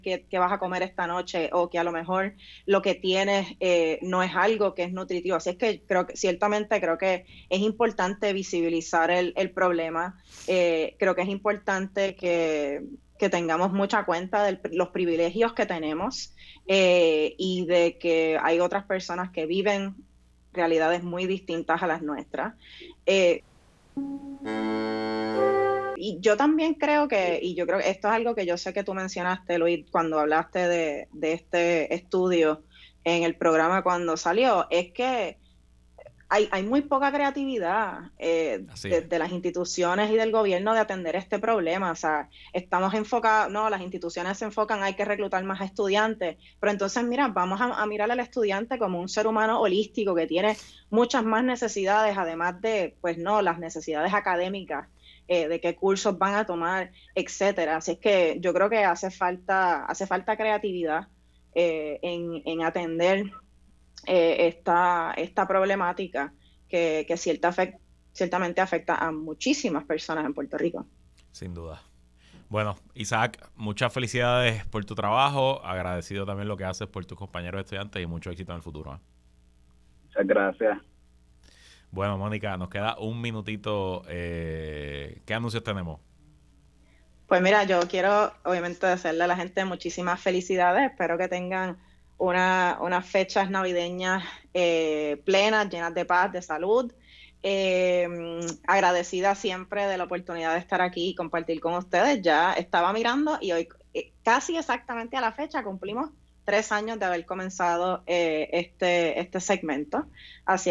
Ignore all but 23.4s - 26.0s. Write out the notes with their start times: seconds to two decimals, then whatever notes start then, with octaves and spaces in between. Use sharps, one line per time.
23.97 C#4
24.46 A2
25.34 G4 C5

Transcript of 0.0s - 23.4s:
qué, qué, vas a comer esta noche o que a lo mejor lo que tienes eh, no es algo que es nutritivo. Así es que creo que ciertamente creo que es importante visibilizar el, el problema. Eh, creo que es importante que que tengamos mucha cuenta de los privilegios que tenemos eh, y de que hay otras personas que viven realidades muy distintas a las nuestras. Eh,